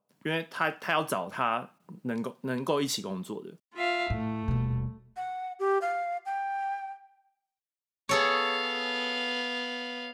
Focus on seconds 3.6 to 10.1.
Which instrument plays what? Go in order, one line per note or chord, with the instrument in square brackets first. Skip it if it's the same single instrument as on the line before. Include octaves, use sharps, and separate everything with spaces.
[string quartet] F4 E5 F5
[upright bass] A2 [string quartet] A3
[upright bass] D#1 B2
[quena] F#5
G4
F5
G5
[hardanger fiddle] B3 F5 [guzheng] G#4 A4 C#5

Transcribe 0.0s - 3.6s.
因为他他要找他能够能够一起工作的。